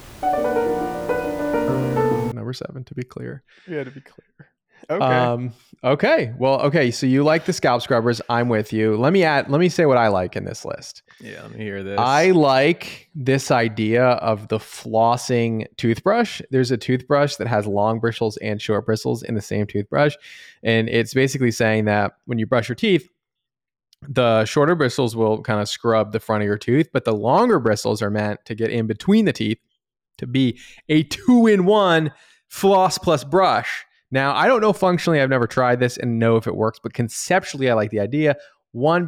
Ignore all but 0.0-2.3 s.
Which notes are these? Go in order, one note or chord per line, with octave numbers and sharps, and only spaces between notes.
D4 F#5
A#3 D5
B4
D4 A#4
F3
F3
D4
D4 B4
D4
D4
A#3 A#4
C3
A#3
B3 A4
A#2